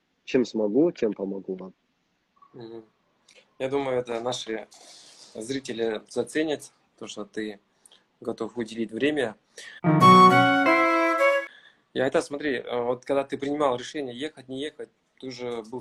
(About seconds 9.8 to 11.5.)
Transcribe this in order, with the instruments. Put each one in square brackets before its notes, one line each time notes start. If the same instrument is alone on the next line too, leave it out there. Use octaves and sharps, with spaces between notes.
[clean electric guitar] D3 D#3 F3
[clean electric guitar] B2 F#3 [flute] C#6
[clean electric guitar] C#4 [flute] F#5
[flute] E4 [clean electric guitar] C5
[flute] C#5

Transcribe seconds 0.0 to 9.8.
чем смогу, чем помогу вам. Я думаю, это наши зрители заценят, то, что ты готов уделить время.